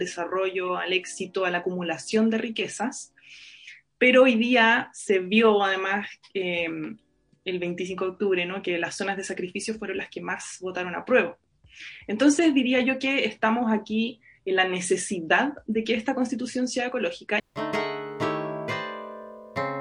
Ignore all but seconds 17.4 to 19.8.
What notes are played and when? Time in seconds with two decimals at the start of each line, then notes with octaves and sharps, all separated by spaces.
17.56 D3 A3 D#4
17.73 A3 G#4 A#4 E5 F#5
18.20 D#3 A3 E4 G4 C#5
18.68 B4 C5 D5 D#5 G5 A5
19.56 C#3 C4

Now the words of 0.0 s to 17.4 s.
desarrollo, al éxito, a la acumulación de riquezas, pero hoy día se vio además em, el 25 de octubre, ¿no? que las zonas de sacrificio fueron las que más votaron a prueba. Entonces diría yo que estamos aquí en la necesidad de que esta constitución sea ecológica